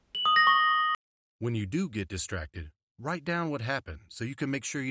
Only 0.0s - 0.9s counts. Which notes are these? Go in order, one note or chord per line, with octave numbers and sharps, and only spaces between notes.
F#7
D#6
A#6
C#6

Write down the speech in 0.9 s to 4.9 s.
When you do get distracted, write down what happened so you can make sure you